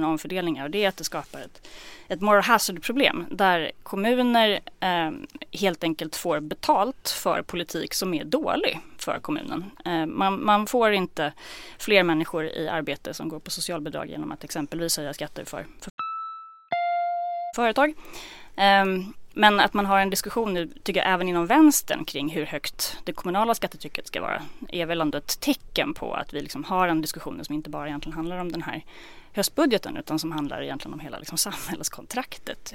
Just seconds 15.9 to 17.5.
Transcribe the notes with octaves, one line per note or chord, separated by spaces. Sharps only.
E6
F5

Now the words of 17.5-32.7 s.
företag. Um, men att man har en diskussion nu, tycker jag, även inom vänstern kring hur högt det kommunala skattetrycket ska vara är väl ändå ett tecken på att vi liksom har en diskussion som inte bara egentligen handlar om den här höstbudgeten utan som handlar egentligen om hela liksom samhällskontraktet.